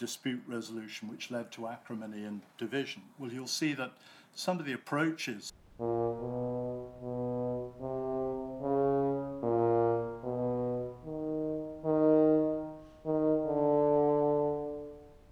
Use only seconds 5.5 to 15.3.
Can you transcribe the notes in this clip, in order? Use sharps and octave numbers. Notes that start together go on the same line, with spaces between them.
A#2
B2
B2
C3
C#3
A#2
B2
D#3
D#3
D#3
D3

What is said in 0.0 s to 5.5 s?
dispute resolution, which led to acrimony and division. Well, you'll see that some of the approaches